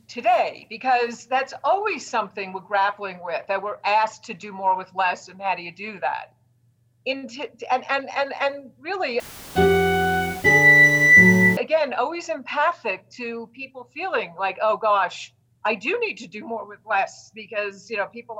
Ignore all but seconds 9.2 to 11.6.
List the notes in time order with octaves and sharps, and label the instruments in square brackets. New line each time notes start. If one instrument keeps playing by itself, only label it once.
[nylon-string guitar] F2 G4 [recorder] F#5
[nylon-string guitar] D3 G#4 [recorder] B6
[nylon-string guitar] A2 F#3